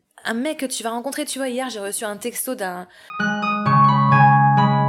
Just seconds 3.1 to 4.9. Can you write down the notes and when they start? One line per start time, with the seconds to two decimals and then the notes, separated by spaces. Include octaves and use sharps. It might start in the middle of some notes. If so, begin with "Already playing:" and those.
Already playing: D#6
3.19 G#3 F#6
3.42 D#6
3.66 C#3 C#6
3.84 B5 C#6
4.11 C#3 G#5
4.57 G#3 B5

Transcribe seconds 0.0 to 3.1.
un mec que tu vas rencontrer. Tu vois hier j'ai reçu un texto d'un